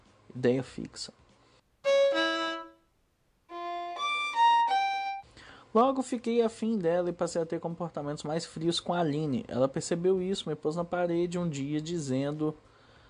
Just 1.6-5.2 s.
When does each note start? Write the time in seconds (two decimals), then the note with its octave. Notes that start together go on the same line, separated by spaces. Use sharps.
1.85 C#5
2.14 E4
3.51 F4
3.98 D6
4.35 A#5
4.68 G5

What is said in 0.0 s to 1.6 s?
ideia fixa.